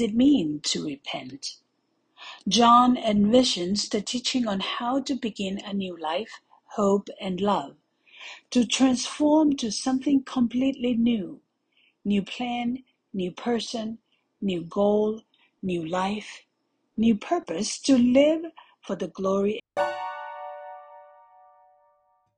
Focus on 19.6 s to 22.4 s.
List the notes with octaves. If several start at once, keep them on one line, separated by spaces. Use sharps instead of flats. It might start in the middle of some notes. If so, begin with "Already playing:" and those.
D5 F#5 A5 A#5 C#6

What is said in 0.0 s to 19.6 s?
it mean to repent? John envisions the teaching on how to begin a new life, hope, and love, to transform to something completely new. New plan, new person, new goal, new life, new purpose to live for the glory